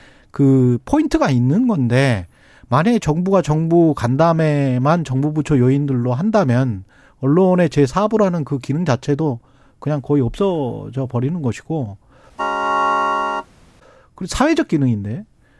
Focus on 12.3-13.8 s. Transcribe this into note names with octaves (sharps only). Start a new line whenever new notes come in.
G#3 C#4 F#4 A#5